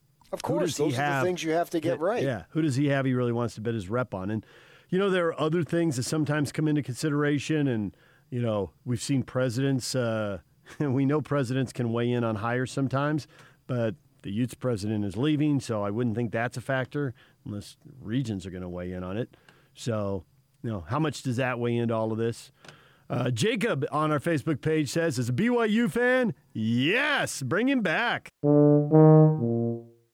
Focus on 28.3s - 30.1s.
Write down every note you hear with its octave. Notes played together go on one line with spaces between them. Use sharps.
D3
D#3
A#2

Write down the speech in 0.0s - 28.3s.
Of course, those are the things you have to get right. Yeah. Who does he have he really wants to bet his rep on? And, you know, there are other things that sometimes come into consideration, and, you know, we've seen presidents, uh, we know presidents can weigh in on hires sometimes, but the Utes president is leaving, so I wouldn't think that's a factor unless regions are going to weigh in on it. So, you know, how much does that weigh into all of this? Uh, Jacob on our Facebook page says, as a BYU fan, yes, bring him back.